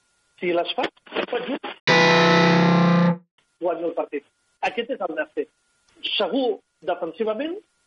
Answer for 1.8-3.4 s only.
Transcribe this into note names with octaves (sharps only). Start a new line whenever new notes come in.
F3 B4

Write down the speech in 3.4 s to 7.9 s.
guanyo el partit. Aquest és el Nàstic. Segur defensivament